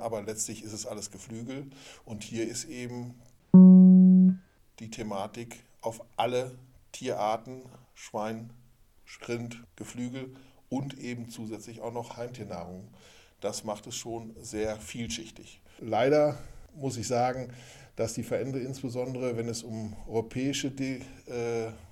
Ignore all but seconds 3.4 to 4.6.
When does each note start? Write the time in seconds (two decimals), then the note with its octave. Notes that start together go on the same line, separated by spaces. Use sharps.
3.54 F#3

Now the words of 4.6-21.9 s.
die Thematik auf alle Tierarten, Schwein, Rind, Geflügel und eben zusätzlich auch noch Heimtiernahrung. Das macht es schon sehr vielschichtig. Leider muss ich sagen, dass die Veränderung insbesondere, wenn es um europäische äh,